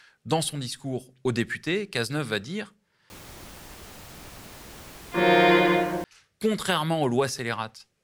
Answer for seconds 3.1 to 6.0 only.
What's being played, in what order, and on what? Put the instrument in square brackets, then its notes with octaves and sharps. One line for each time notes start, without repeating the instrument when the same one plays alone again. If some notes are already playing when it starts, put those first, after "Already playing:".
[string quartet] D#3 F3 F#3 [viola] F4 A#4